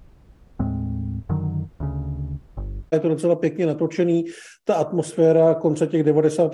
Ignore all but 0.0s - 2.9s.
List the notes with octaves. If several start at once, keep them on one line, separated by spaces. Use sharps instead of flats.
D#2 A2 G#3 C4
F#2 D3 D#3 F#3
D2 C#3
G1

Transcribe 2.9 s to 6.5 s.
je to docela pěkně natočený. Ta atmosféra konce těch 90.